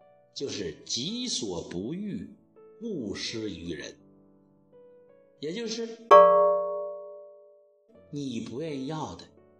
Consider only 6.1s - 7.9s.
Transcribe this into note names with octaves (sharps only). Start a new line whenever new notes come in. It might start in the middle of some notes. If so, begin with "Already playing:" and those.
G#4 A#4 D5 F5 A#5 C#6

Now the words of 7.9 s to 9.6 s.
你不愿意要的，